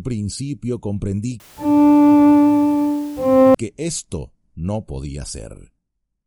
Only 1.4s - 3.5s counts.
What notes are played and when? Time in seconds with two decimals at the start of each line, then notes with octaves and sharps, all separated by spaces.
1.61 D4
3.22 C4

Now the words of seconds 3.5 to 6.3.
que esto no podía ser.